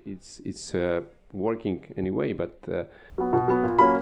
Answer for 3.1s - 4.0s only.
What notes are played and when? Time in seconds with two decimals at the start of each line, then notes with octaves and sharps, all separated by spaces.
3.18 F#3 B3
3.33 B2
3.48 F#3 B3
3.63 A#2
3.79 F#3 A#3 C#4 B5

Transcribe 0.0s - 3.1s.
It's it's uh, working anyway, but uh,